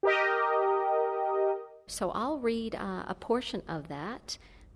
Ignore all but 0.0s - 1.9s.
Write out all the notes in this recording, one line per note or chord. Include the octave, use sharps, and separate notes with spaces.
G4 A#4 D#5